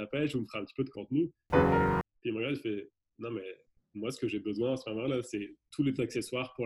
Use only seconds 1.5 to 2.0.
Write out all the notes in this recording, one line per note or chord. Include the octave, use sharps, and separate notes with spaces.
F#1 E2 C#3 F#3 B4
A#4